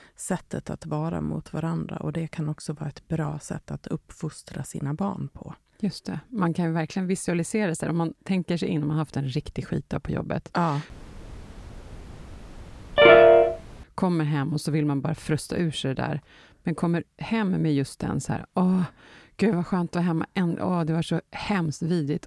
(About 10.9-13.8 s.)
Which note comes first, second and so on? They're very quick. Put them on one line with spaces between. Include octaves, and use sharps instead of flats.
D5 A#4 F4 E5